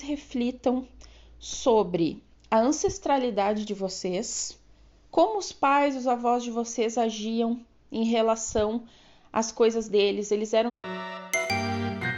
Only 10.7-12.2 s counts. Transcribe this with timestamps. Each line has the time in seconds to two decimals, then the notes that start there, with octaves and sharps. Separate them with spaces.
10.84 F#3 D5 E5 A#5
11.33 F#4 B4 E5 C7
11.50 G2 A#3 G4 G5
12.01 B2 F3 F#4 G6 A#6 C7